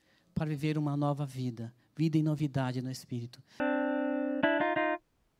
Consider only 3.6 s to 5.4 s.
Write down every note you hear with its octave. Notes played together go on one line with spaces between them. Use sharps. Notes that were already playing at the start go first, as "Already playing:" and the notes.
Already playing: C4 D4
D4 E4
D#4 F4
D#4 F4